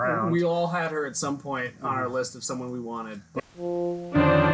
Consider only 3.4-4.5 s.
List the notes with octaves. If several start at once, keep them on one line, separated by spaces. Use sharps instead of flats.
F3
F2 D3 D#3 C#4 D4 C5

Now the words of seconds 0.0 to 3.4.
round. We all had her at some point on our list of someone we wanted, but